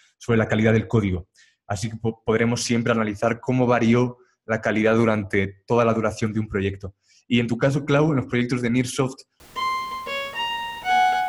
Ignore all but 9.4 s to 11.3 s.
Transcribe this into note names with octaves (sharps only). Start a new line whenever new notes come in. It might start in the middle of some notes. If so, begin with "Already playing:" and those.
C6
C#5
A#5
F#5 G#5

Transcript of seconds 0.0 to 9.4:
sobre la calidad del código. Así que podremos siempre analizar cómo varió la calidad durante toda la duración de un proyecto. Y en tu caso, Clau, en los proyectos de Nearsoft